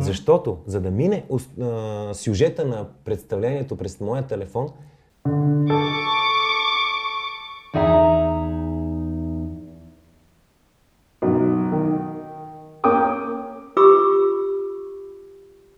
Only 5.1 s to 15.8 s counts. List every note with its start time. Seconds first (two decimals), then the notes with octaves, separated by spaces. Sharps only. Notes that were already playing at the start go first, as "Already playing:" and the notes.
5.25 D3
5.70 A4 C#6 D6
7.74 E2 D#4 G#4 E5 G5 A#5
11.22 B1 F#2
11.72 D#3
12.84 A#3 C#4 A#4 G5 D6 D#6
13.77 F4 G4 B4 B5 D6 E6